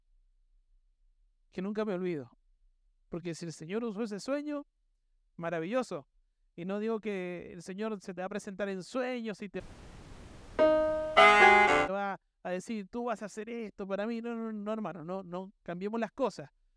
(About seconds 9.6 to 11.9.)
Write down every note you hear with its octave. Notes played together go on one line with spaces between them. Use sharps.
D#4
G#3 E5 F#5
F#4 G4 G#5
F2 D3